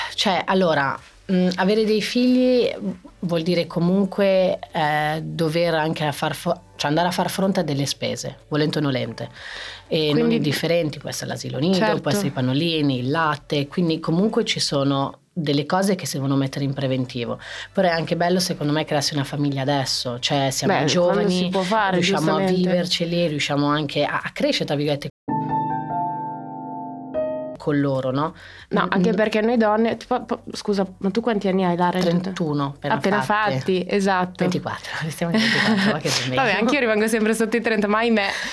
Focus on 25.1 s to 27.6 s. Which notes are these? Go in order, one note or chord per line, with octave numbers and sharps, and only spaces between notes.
C3 D#3 A3 A5
A5
G5
F5
D#5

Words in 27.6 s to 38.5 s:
con loro, no? No, mm, anche mm. perché noi donne. Tipo, scusa, ma tu quanti anni hai, Lara? 31. Appena, appena fatti. fatti. esatto. 24, stiamo in 24, che Vabbè, anche io rimango sempre sotto i 30, ma ahimè,